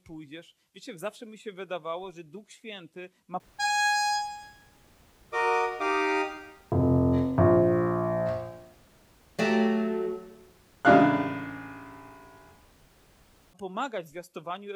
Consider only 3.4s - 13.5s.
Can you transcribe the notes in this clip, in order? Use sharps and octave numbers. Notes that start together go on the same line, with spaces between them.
G#5
F#4 A#4 D#5 D6 D#6
D#4 G4 F5 D6 D#6
F1
A#1
F#3 A3 G4
A1 C#3 G#3 D4 F5 F#6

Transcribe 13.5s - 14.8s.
pomagać w zwiastowaniu